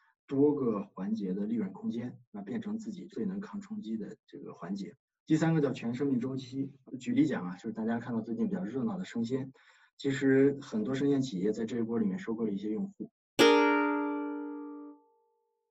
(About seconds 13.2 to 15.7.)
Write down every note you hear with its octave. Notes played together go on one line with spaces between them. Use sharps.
D4 G#4 A#4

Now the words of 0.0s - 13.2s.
多个环节的利润空间，那变成自己最能抗冲击的这个环节。第三个叫全生命周期。举例讲啊，就是大家看到最近比较热闹的生鲜，其实很多生鲜企业在这一波里面收购了一些用户。